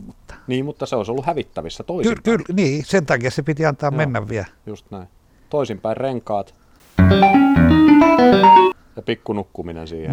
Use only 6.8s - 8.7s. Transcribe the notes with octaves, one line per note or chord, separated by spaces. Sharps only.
F#2
G3
G5
C#4
E2
D#4
D4
E4
B3
G3
A#5
F#4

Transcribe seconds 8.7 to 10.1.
ja pikku nukkuminen siihen.